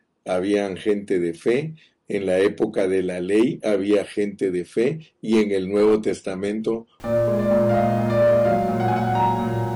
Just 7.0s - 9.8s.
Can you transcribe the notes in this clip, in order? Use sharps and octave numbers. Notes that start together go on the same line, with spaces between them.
A#2 D5
G#3
D5
A#2
F5
A#2 D#5
D#5
A#2
D5
G#3
D#5
F#3 F5
A#2
F#5
G#5
A#2 F#5
F#3 A#5
A#2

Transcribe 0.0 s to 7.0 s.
habían gente de fe, en la época de la ley había gente de fe y en el Nuevo Testamento